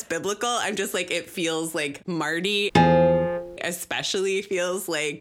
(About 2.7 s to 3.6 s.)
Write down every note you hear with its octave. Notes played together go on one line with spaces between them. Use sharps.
E2 F3 G#4